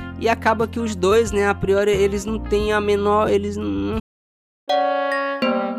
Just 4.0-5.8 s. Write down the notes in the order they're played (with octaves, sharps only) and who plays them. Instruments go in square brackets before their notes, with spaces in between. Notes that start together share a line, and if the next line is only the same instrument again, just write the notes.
[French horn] C#4 [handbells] D5 F#5
[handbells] A#6
[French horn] G3 [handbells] A#3 B3 C5